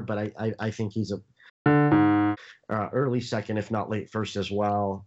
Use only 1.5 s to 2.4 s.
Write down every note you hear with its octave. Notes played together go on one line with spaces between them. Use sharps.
D3
G#2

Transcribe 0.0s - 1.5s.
But I I, I think he's a